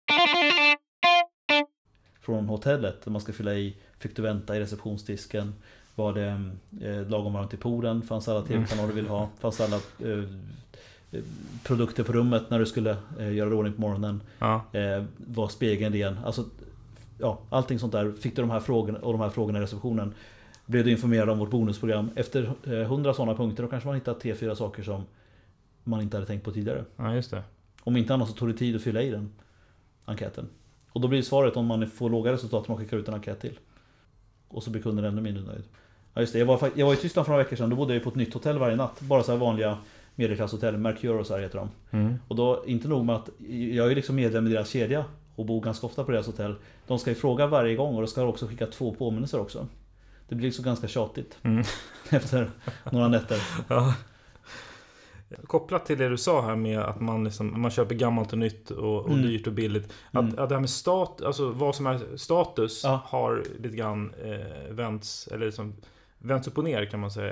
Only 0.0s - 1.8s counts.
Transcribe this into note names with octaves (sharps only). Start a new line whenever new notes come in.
D4
F4
D4
F4
D4
F4
D4
F4
D4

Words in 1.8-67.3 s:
Från hotellet där man ska fylla i, fick du vänta i receptionsdisken? Var det eh, lagom varmt i poolen? Fanns alla tv-kanaler du vill ha? Fanns alla eh, eh, produkter på rummet när du skulle eh, göra ordning på morgonen? Ja. Eh, var spegeln ren? Alltså, ja, allting sånt där. Fick du de här frågorna och de här frågorna i receptionen? Blev du informerad om vårt bonusprogram? Efter eh, 100 sådana punkter då kanske man hittar 3-4 saker som man inte hade tänkt på tidigare. Ja, just det. Om inte annat så tog det tid att fylla i den enkäten. Och då blir svaret om man får låga resultat man skickar ut en enkät till. Och så blir kunden ännu mindre nöjd. Ja just det, jag var, jag var i Tyskland för några veckor sedan. Då bodde jag på ett nytt hotell varje natt. Bara så här vanliga medelklasshotell. Mercure så här heter de. Mm. Och då, inte nog med att jag är liksom medlem i deras kedja och bor ganska ofta på deras hotell. De ska ju fråga varje gång och då ska de också skicka två påminnelser också. Det blir liksom ganska tjatigt. Mm. Efter några nätter. Ja. Kopplat till det du sa här med att man, liksom, man köper gammalt och nytt och, och Mm. dyrt och billigt. Att, Mm. att det här med stat, alltså vad som är status Ja. har lite grann eh, vänts, eller liksom, vänts upp och ner kan man säga.